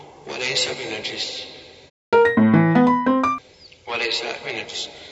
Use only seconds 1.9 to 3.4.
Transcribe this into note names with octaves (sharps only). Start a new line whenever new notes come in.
A#4
A#6
A2
E3
B3
B5
C4
D6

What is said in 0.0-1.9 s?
وليس بنجس